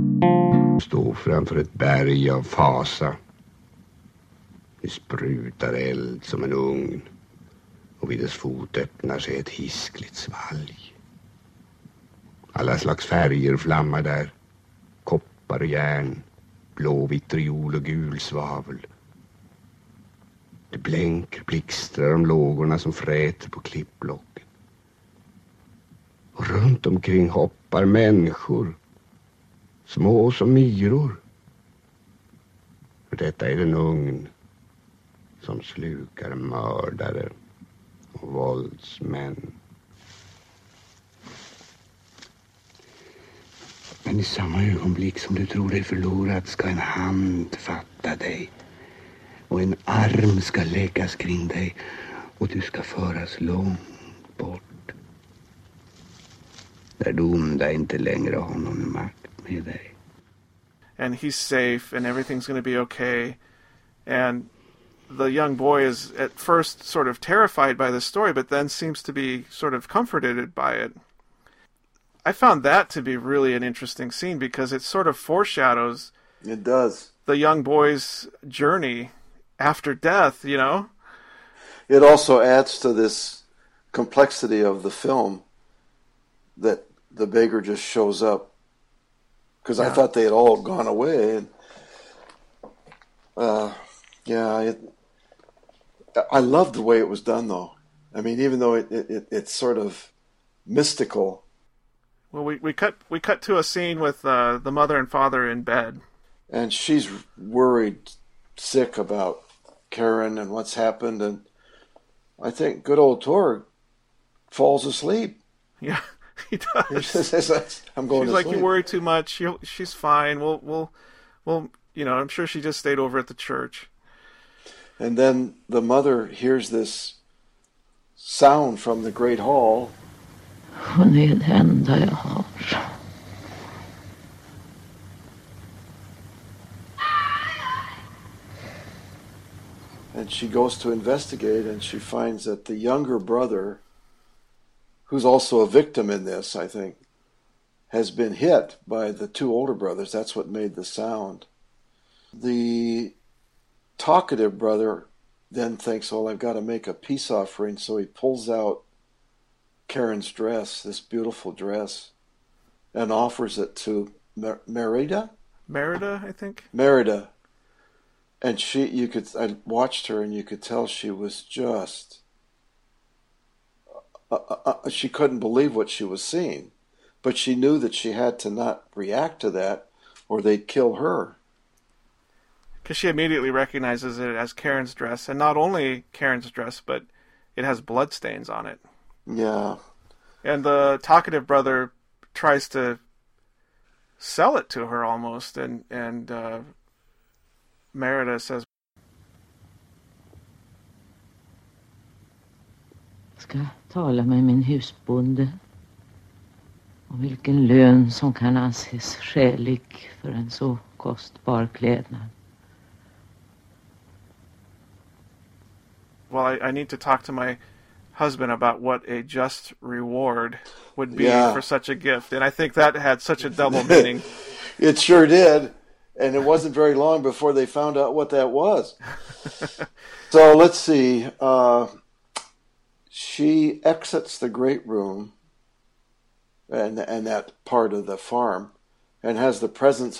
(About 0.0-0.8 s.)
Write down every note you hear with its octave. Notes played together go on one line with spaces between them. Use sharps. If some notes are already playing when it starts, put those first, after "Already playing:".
Already playing: C#3 G3 A#3 D4
F3
C#3 G3 A#3 D4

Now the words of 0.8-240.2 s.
stå framför ett berg av fasa. Det sprutar eld som en ugn och vid dess fot öppnar sig ett hiskligt svalg. Alla slags färger flammar där. Koppar och järn, blå vitriol och gul svavel. Det blänker blixtrar om lågorna som fräter på klippblocken. Och runt omkring hoppar människor små som myror. För detta är den ugn som slukar mördare och våldsmän. Men i samma ögonblick som du tror dig förlorad ska en hand fatta dig och en arm ska läggas kring dig och du ska föras långt bort där det onda inte längre har någon makt med dig. and he's safe and everything's gonna be okay. And the young boy is at first sort of terrified by this story, but then seems to be sort of comforted by it. I found that to be really an interesting scene because it sort of foreshadows It does. the young boy's journey after death, you know? It also adds to this complexity of the film that the beggar just shows up because I thought they had all gone away and uh, yeah it, I love the way it was done though I mean even though it, it, it it's sort of mystical Well, we, we cut we cut to a scene with uh, the mother and father in bed. and she's worried sick about Karen and what's happened and I think good old Töre falls asleep Yeah, he does. says, I'm going She's like, sleep. you worry too much. You'll, she's fine. We'll, we'll, we'll, you know, I'm sure she just stayed over at the church. And then the mother hears this sound from the great hall, Och det är det enda jag and she goes to investigate, and she finds that the younger brother, who's also a victim in this, I think, has been hit by the two older brothers. That's what made the sound. The talkative brother then thinks, well, I've got to make a peace offering. So he pulls out Karen's dress, this beautiful dress, and offers it to Mer- Märeta? Märeta, I think. Märeta. And she, you could, I watched her and you could tell she was just, uh, uh, uh, she couldn't believe what she was seeing. But she knew that she had to not react to that or they'd kill her. Because she immediately recognizes it as Karen's dress, and not only Karen's dress, but it has bloodstains on it. Yeah. And the talkative brother tries to sell it to her almost, and and uh, Märeta says, Ska tala med min husbonde om vilken lön som kan anses skälig för en så kostbar klädnad. "Well, I, I need to talk to my husband about what a just reward would be Yeah. for such a gift," and I think that had such a double meaning. It sure did. And it wasn't very long before they found out what that was. so let's see. Uh, she exits the great room and, and that part of the farm and has the presence